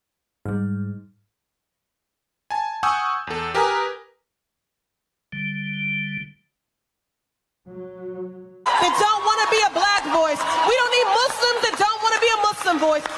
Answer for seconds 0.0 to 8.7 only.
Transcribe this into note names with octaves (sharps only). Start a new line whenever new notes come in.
G#2 G3 F6
G#5 A5
F#5 G#5 C#6 D#6 E6 G6
E2 A4
G4 A#4 B4 G#5 A#5 D#6
D3 G3
F#3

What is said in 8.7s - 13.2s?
that don't want to be a black voice. We don't need Muslims that don't want to be a Muslim voice.